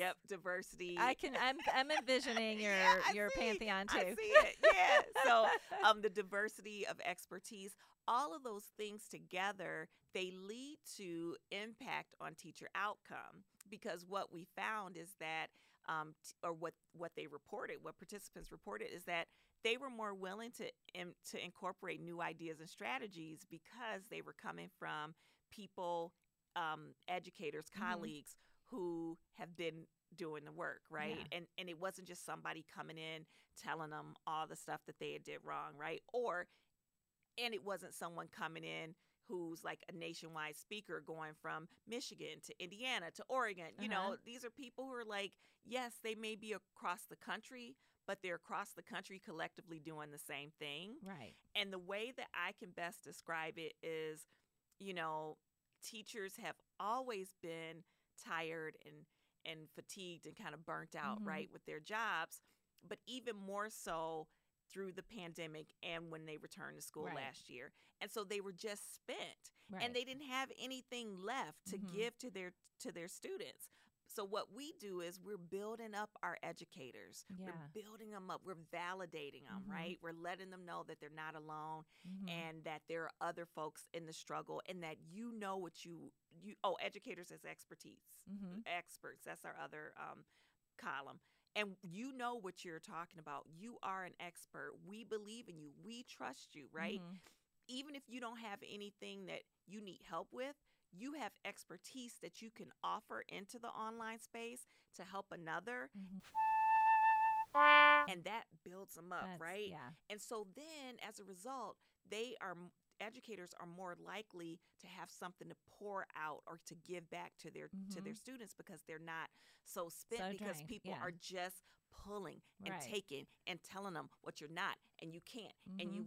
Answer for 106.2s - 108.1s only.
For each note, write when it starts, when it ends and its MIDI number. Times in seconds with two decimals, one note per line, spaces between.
106.35 107.41 81
107.55 108.03 62
107.55 108.02 84